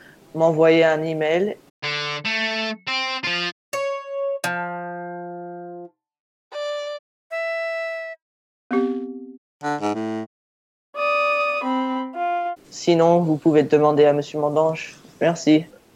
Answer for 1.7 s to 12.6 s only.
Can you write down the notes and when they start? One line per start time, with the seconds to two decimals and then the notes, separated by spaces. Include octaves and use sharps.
1.83 D3
2.25 A3
2.87 C4
3.24 F3 F4
3.73 C#5
4.44 F3
6.53 D5
7.31 E5
8.71 B3 C4 G4
9.63 D3
9.81 G#2
9.94 A2
10.96 D5 D#6
11.63 C4 B5
12.15 F4